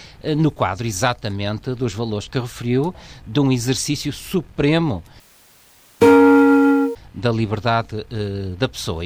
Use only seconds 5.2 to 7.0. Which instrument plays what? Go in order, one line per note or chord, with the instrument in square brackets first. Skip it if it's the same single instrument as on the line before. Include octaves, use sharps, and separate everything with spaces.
[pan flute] C#4 [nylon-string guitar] A#4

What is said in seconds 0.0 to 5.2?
uh, no quadro exatamente dos valores que referiu, de um exercício supremo